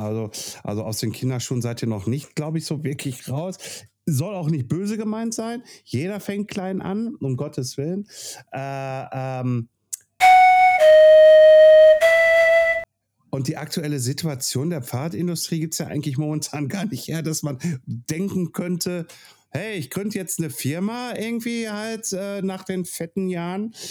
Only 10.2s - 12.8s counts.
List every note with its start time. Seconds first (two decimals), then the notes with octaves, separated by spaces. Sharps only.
10.21 F#5
10.79 D#5
12.01 E5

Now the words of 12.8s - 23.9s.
Und die aktuelle Situation der Fahrradindustrie gibt es ja eigentlich momentan gar nicht her, dass man denken könnte, hey, ich gründe jetzt eine Firma irgendwie halt äh, nach den fetten Jahren